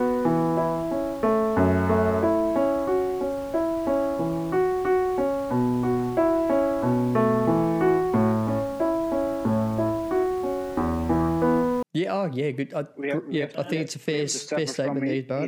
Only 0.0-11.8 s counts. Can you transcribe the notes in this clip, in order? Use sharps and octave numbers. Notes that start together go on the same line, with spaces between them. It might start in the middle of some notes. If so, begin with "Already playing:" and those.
Already playing: B3 F#4
E3
E4
C#4
A3
F#2
A3
E4
C#4
F#4
C#4
E4
C#4
E3
F#4
F#4
C#4
B2
F#4
E4
C#4
B2
A3
E3
F#4
A2
C#4
E4
C#4
A2
E4
F#4
C#4
E2
E3
B3